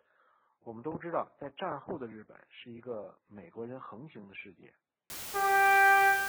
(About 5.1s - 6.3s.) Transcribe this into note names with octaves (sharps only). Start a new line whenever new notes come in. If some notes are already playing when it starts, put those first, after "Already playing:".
G4